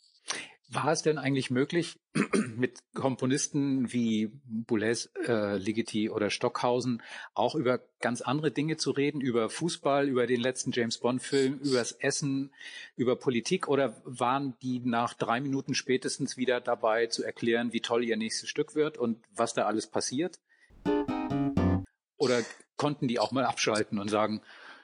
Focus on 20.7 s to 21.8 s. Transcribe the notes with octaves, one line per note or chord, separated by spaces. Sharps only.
D4 F4 G4 G#4 D5
C4 D#4 F#5 G#5
C#3 D4
F#2 F3 B3 D4 F4 G4